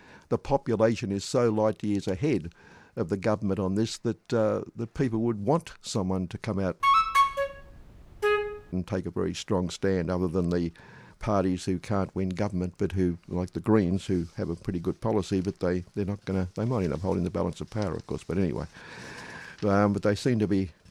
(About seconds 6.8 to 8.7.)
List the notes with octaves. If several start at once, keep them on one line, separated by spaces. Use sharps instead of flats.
C#6
E6
C#6
C#5
G#4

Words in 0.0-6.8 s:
the population is so light years ahead of the government on this that uh, that people would want someone to come out